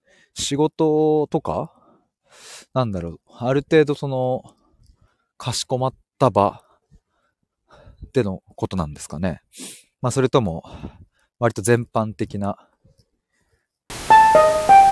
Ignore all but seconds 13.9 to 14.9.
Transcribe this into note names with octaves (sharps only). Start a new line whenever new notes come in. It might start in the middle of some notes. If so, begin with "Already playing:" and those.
A5
D#5
G5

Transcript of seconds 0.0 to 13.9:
仕事とか？なんだろう、ある程度その、かしこまった場でのことなんですかね。まあそれとも、割と全般的な